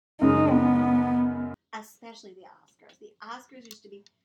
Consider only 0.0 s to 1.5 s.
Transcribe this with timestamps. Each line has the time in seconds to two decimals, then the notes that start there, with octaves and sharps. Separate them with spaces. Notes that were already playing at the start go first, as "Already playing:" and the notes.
0.21 F#2 C#3 G#3 D#4
0.52 B3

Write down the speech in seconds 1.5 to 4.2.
especially the Oscars. The Oscars used to be